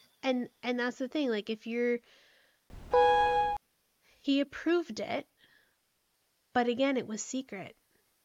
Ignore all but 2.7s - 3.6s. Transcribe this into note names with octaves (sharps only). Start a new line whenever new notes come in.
B4 G#5